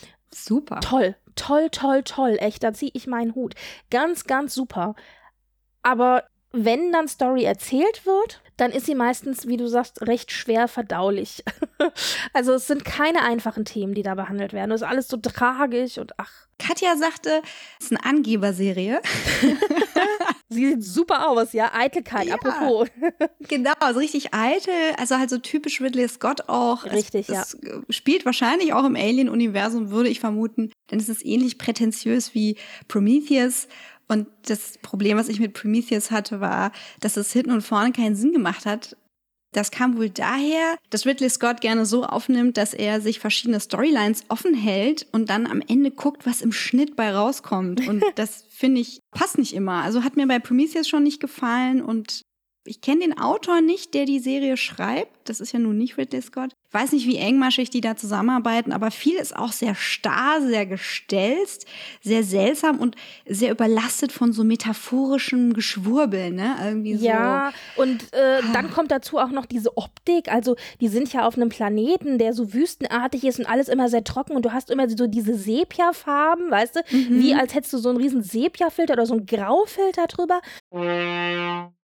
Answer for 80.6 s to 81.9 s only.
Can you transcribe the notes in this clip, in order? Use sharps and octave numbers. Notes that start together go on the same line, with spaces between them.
F3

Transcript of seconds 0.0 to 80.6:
Super. Toll, toll, toll, toll. Echt, da ziehe ich meinen Hut. Ganz, ganz super. Aber wenn dann Story erzählt wird, dann ist sie meistens, wie du sagst, recht schwer verdaulich. also es sind keine einfachen Themen, die da behandelt werden. Es ist alles so tragisch und ach. Katja sagte, es ist eine Angeberserie. Sie sieht super aus, ja. Eitelkeit, ja, apropos. genau, also richtig eitel, also halt so typisch Ridley Scott auch. Richtig, es, ja. Es spielt wahrscheinlich auch im Alien-Universum, würde ich vermuten. Denn es ist ähnlich prätentiös wie Prometheus. Und das Problem, was ich mit Prometheus hatte, war, dass es hinten und vorne keinen Sinn gemacht hat. Das kam wohl daher, dass Ridley Scott gerne so aufnimmt, dass er sich verschiedene Storylines offen hält und dann am Ende guckt, was im Schnitt bei rauskommt. Und das finde ich, passt nicht immer. Also hat mir bei Prometheus schon nicht gefallen und ich kenne den Autor nicht, der die Serie schreibt. Das ist ja nun nicht Ridley Scott. Ich weiß nicht, wie engmaschig die da zusammenarbeiten, aber viel ist auch sehr starr, sehr gestelzt, sehr seltsam und sehr überlastet von so metaphorischem Geschwurbel, ne? Irgendwie so. Ja, und äh, dann kommt dazu auch noch diese Optik. Also, die sind ja auf einem Planeten, der so wüstenartig ist und alles immer sehr trocken und du hast immer so diese Sepia-Farben, weißt du? Mhm. Wie als hättest du so einen riesen Sepia-Filter oder so einen Graufilter drüber.